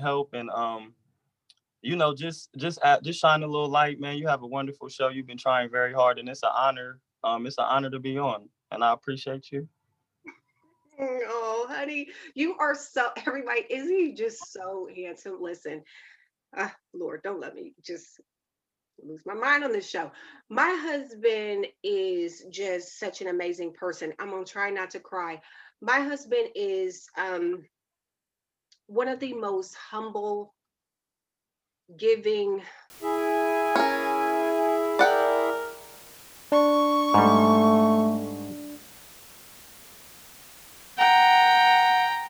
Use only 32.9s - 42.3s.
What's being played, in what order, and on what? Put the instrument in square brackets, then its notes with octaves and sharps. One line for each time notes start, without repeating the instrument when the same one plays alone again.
[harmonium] E4 G#4 E5 [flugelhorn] G#5
[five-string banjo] C#4 A#4
[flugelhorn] A#4 [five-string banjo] D5 F#5 G5
[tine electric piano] D4 [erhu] C#6
[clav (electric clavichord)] G#2 G3 [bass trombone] A3
[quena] F#5 [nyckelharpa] G5 A#5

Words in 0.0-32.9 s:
help and um, you know, just just at, just shine a little light, man. You have a wonderful show. You've been trying very hard, and it's an honor. Um, it's an honor to be on, and I appreciate you. Oh, honey, you are so everybody. Isn't he just so handsome? Listen, ah, Lord, don't let me just lose my mind on this show. My husband is just such an amazing person. I'm gonna try not to cry. My husband is um one of the most humble, giving,